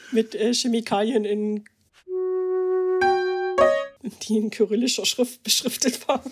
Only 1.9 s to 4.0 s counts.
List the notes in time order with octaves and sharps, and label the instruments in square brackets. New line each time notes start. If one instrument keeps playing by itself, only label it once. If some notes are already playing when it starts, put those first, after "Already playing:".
[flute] F#4
[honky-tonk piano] G5
C#5 D#5